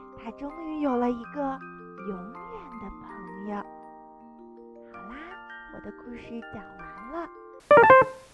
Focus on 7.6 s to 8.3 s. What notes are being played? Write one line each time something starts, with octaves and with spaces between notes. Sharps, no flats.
D5
A#4
A5
C5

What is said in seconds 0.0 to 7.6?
他终于有了一个永远的朋友。好啦，我的故事讲完了，